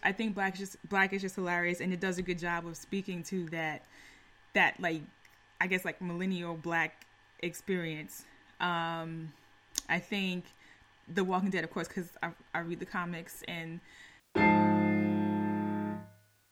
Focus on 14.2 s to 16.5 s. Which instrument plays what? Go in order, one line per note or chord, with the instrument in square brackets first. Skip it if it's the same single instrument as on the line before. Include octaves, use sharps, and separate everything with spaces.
[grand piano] G#2 F3 A5 C7